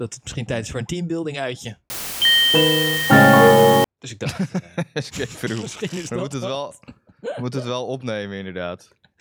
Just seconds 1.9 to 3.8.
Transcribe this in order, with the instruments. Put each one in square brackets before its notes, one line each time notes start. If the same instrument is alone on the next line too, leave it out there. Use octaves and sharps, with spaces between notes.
[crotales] A#6 G7
[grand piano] D#3 B4 E7
[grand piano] A2 C#3 G#3 [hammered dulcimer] C#4 C#5 [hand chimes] G5 F6 A6
[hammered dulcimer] F#2 [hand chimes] C#6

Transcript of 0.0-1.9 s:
Dat het misschien tijd is voor een teambuilding uitje.